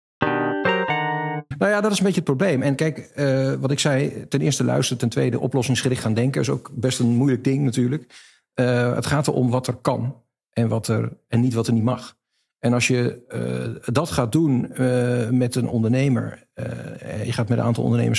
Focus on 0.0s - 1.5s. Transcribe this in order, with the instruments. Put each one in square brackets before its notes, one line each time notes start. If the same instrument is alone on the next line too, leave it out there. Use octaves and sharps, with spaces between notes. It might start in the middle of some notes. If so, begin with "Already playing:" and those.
[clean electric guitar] B2 D#3 [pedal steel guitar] D4 G4
[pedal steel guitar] F#3 G4 A#4 [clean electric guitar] C5 A#5
[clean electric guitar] D3 D#3 F#5 [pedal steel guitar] A#5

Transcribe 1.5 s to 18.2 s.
Nou ja, dat is een beetje het probleem. En kijk, uh, wat ik zei, ten eerste luisteren, ten tweede oplossingsgericht gaan denken. is ook best een moeilijk ding natuurlijk. het gaat erom wat er kan en, wat er, en niet wat er niet mag. En als je uh, dat gaat doen uh, met een ondernemer, uh, je gaat met een aantal ondernemers